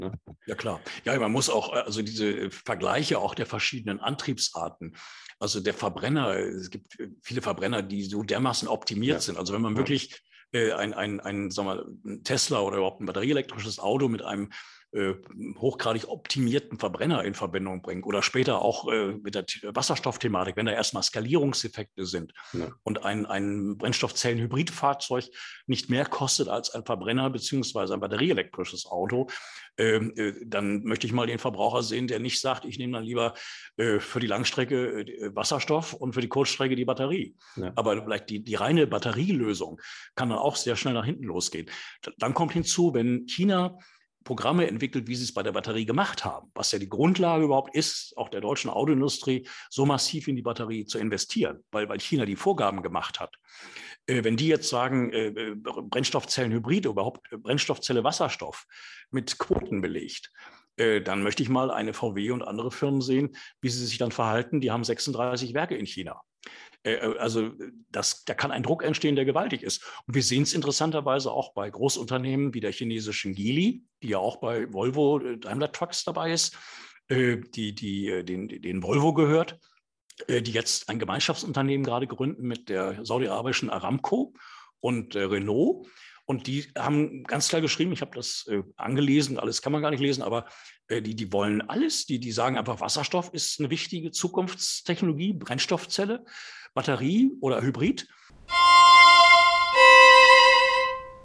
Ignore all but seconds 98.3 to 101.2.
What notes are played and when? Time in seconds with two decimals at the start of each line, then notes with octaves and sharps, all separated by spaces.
98.53 F5 C6
99.74 C5 B5